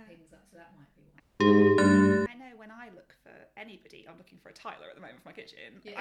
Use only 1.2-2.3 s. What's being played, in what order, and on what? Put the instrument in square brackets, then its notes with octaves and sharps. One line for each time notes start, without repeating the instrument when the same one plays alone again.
[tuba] G#2 [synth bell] G4
[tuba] G2 [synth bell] A3 F#6 A6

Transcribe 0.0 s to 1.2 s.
know, things up. So that might be one.